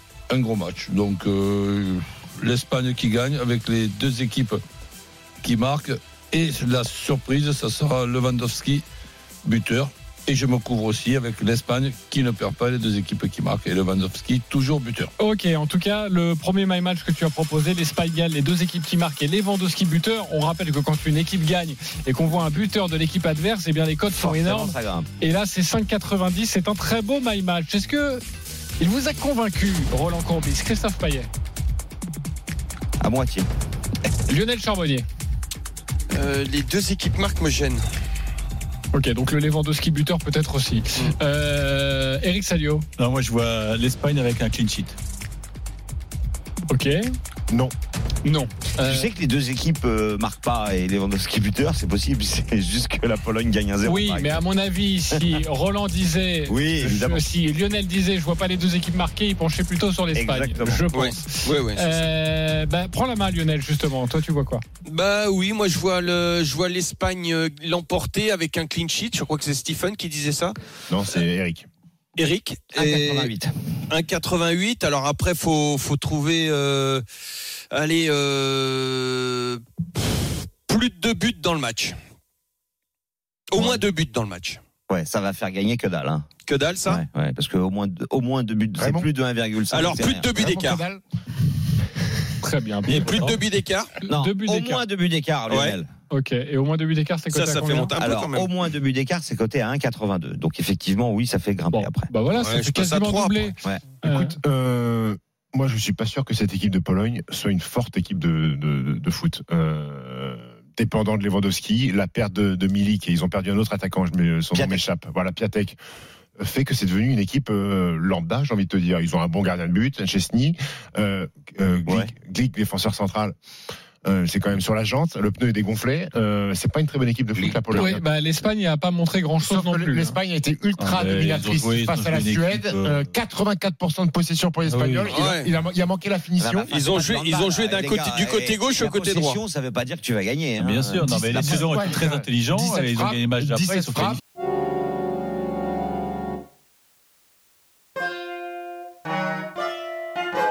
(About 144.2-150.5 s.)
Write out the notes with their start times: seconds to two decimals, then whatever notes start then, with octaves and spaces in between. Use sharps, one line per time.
144.38 D2 C#3 F3 G3 F#4 F5
147.96 F4 C5
149.05 D#3 F#3
149.56 F4 D5 E5
150.16 F4
150.32 G#2 B4 C5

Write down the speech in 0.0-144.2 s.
un gros match. Donc euh, l'Espagne qui gagne avec les deux équipes qui marquent et la surprise, ça sera Lewandowski buteur. Et je me couvre aussi avec l'Espagne qui ne perd pas les deux équipes qui marquent. Et Lewandowski, toujours buteur. Ok, en tout cas, le premier my match que tu as proposé, l'Espagne gagne, les deux équipes qui marquent et Lewandowski buteur. On rappelle que quand une équipe gagne et qu'on voit un buteur de l'équipe adverse, eh bien les cotes sont énormes. ça grimpe. Et là, c'est 5,90. C'est un très beau my match. Est-ce que il vous a convaincu, Roland Courbis, Christophe Payet, À moitié. Lionel Charbonnier Euh, les deux équipes marquent me gênent. Ok, donc le Lewandowski buteur peut-être aussi. Euh, Eric Salio. Non, moi je vois l'Espagne avec un clean sheet. Ok. Non. Non. Euh, Tu sais que les deux équipes euh, marquent pas et Lewandowski buteur, c'est possible. C'est juste que la Pologne gagne un 0 oui, mais à mon avis, si Roland disait, Oui, évidemment. si Lionel disait, je vois pas les deux équipes marquées, il penchait plutôt sur l'Espagne. Je pense. oui, oui. Euh, bah, prends la main, Lionel, justement. Toi, tu vois quoi? Bah oui, moi je vois le, je vois l'Espagne euh, l'emporter avec un clean sheet. Je crois que c'est Stephen qui disait ça. Non, c'est Eric. Eric. Et 1,88. 1,88. Alors après, faut, faut trouver, euh, allez, euh, plus de deux buts dans le match. Au moins deux buts dans le match. Ouais, ça va faire gagner que dalle. Hein. Que dalle ça? Ouais, ouais, parce qu'au moins, au moins deux buts, c'est plus de 1,5. Alors plus de deux buts d'écart. Très bien. Et plus de deux buts d'écart. Non, Deux buts au moins deux buts d'écart, Ouais. Lionel. Ok. Et au moins deux buts d'écart, c'est Ça, coté à ça fait combien monter un peu Alors, quand même. au moins deux buts d'écart, c'est coté à 1,82. Donc effectivement, oui, ça fait grimper Bon, après. bah voilà, Ouais, ça je fait passe à quasiment trois, doublé. Ouais. Euh, Écoute, euh, moi je suis pas sûr que cette équipe de Pologne soit une forte équipe de, de, de foot. Euh, dépendant de Lewandowski, la perte de, de Milik et ils ont perdu un autre attaquant, je mets, son nom m'échappe. Voilà, Piatek. fait que c'est devenu une équipe euh, lambda, j'ai envie de te dire. Ils ont un bon gardien de but, Chesney, euh, euh, Glick, Ouais. Glick, défenseur central. Euh, c'est quand même sur la jante, le pneu est dégonflé. Euh, c'est pas une très bonne équipe de foot la Pologne. Oui, bah, l'Espagne n'a pas montré grand-chose Sauf non plus. hein. l'Espagne a été ultra Ah, dominatrice face à la Suède. équipe, euh, Euh, 84% de possession pour les Espagnols. oui. Il, a, Ouais. il a- il a manqué la finition. Ils ont joué- ils ont joué d'un Les côté- gars, du côté gauche au côté droit. Ça veut pas dire que tu vas gagner. hein. Bien sûr, non, mais les ont été très intelligents 17 et ils ont gagné les matchs frappes, d'après, ils sont 17 qualifiés.